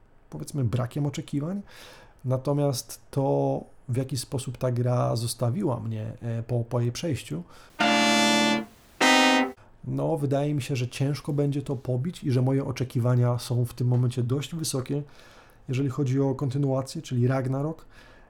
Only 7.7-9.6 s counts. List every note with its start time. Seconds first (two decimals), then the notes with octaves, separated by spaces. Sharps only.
7.80 C#2 A2 D4 F5
9.01 B3 C4 D#4 G4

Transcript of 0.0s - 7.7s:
powiedzmy brakiem oczekiwań, natomiast to w jaki sposób ta gra zostawiła mnie e, po, po jej przejściu,